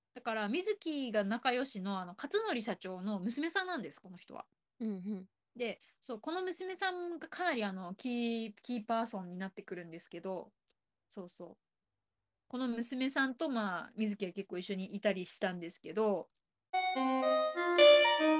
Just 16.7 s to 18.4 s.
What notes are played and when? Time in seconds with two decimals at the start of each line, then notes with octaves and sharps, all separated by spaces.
16.74 F#5
16.96 C4
17.22 D#5
17.57 F4
17.79 D5
18.05 A#5
18.20 D#4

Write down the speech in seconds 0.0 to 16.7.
だから水木が仲良しのあの勝則社長の娘さんなんです、この人は。うんうん。で、そう、この娘さんがかなりあのキー、キーパーソンになってくるんですけど、そうそう。この娘さんと、まあ、水木は結構一緒にいたりしたんですけど、